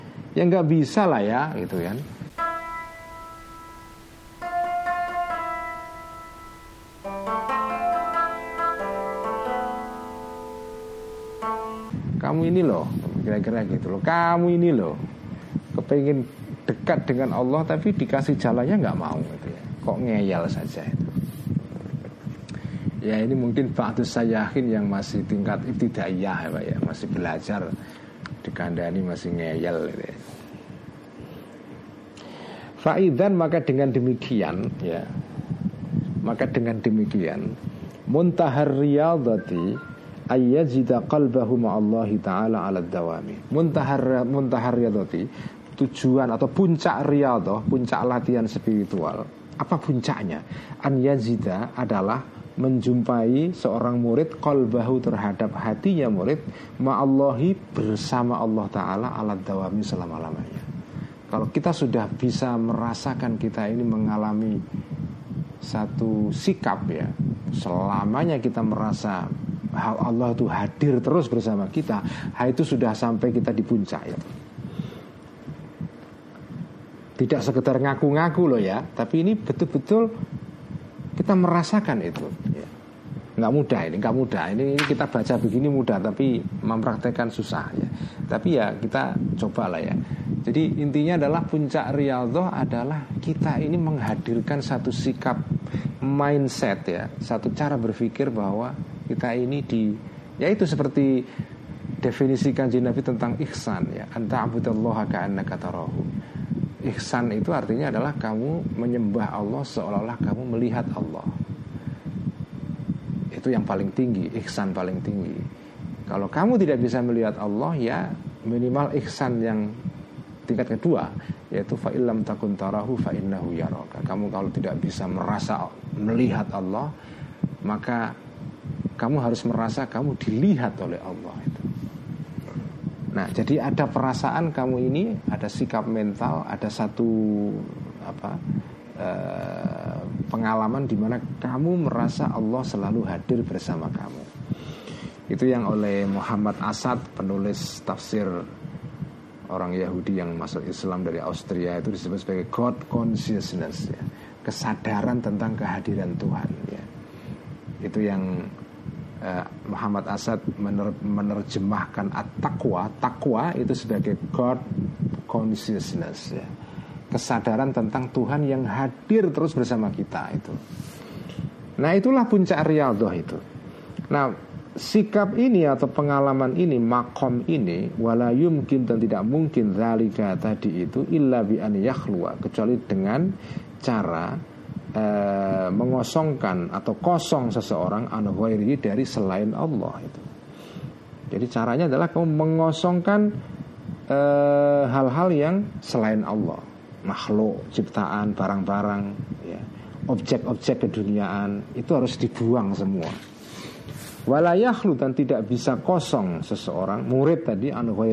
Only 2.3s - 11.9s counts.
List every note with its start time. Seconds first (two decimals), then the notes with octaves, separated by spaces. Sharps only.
2.38 E4
4.42 F4
4.64 F4
4.86 F4
5.08 F4
5.30 E4
7.04 G3
7.27 A3
7.49 C4
7.69 F4
7.92 E4
8.13 E4
8.58 E4
8.79 G3
9.24 A3
9.45 B3
11.42 A3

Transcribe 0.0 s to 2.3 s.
Ya nggak bisa lah ya gitu kan.